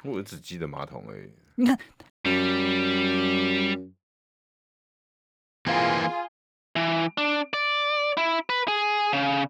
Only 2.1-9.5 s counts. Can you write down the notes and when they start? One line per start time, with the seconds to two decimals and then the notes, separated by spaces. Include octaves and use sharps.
2.26 F#2 G3
5.67 E3 A#3 C4 F4 G#4
6.76 E3
7.18 D4
7.53 D5
8.17 E4
8.49 B4
8.68 G#4
9.13 C#3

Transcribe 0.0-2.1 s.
我只记得马桶而已。你看，